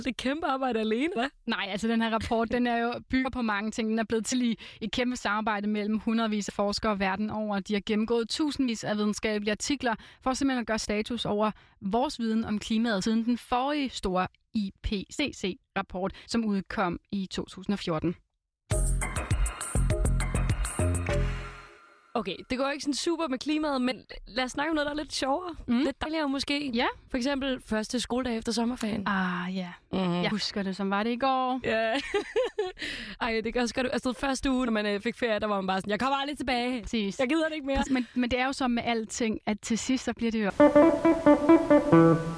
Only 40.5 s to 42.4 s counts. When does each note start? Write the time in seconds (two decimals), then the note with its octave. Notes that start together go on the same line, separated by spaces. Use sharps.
40.60 D4
40.76 D4
40.82 E4
41.05 E4
41.26 D4
41.49 E4
41.70 D4
41.92 E3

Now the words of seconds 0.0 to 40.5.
det kæmpe arbejde alene? Hvad? Nej, altså den her rapport, den er jo bygger på mange ting. Den er blevet til i et kæmpe samarbejde mellem hundredvis af forskere verden over. De har gennemgået tusindvis af videnskabelige artikler for simpelthen at gøre status over vores viden om klimaet siden den forrige store IPCC-rapport, som udkom i 2014. Okay, det går ikke sådan super med klimaet, men lad os snakke om noget, der er lidt sjovere. Mm. Lidt dejligere måske. Ja. For eksempel første skoledag efter sommerferien. Ah, ja. Mm. Jeg husker det, som var det i går. Ja. Ej, det kan også godt. Altså, første uge, når man øh, fik ferie, der var man bare sådan, jeg kommer aldrig tilbage. Præcis. Jeg gider det ikke mere. Men, men det er jo så med alting, at til sidst, så bliver det jo